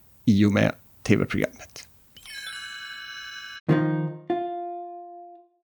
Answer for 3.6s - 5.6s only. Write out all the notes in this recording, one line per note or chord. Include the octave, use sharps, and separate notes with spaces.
D#3 F3 D#4
F4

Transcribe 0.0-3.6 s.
i och med tv-programmet.